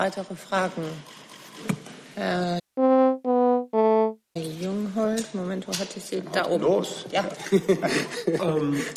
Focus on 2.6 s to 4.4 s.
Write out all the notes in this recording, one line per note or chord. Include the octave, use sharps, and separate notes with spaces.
C4
B3
A3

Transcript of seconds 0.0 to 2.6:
weitere Fragen? Herr